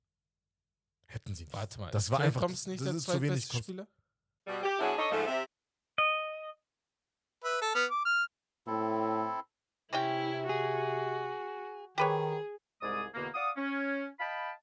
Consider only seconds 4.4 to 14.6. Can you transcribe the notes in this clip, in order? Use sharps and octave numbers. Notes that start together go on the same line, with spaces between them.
B2 G3
G4
B2 F#3 D4 E4 F#4 G#4
D4 A4 C#5 D#5
G#2 F3 A3
C3 E5
D#5
B4 E5
A4
B3 F6
D6
F6
A2 C4 E4 A4
C3 C4 C#4 E4 G5
F#4 G#4
D#3 G4 G#4 B4 C#5
C2 G#2 G#3 G#4 D5 D#6
E2 B2 D3 A#3
D5 F5 F#5 D6 D#6
C#4
D#5 F5 G5 A5 B5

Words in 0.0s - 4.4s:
Hätten sie nicht. Warte mal. Das ist war Clay einfach- Thompson nicht das der zweitbeste Spieler?